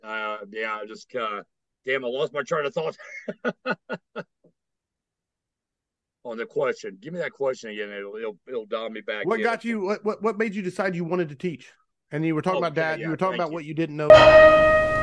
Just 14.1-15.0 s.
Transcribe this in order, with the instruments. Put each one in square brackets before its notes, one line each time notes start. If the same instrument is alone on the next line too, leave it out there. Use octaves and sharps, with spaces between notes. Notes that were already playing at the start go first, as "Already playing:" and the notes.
Already playing: [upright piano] D#5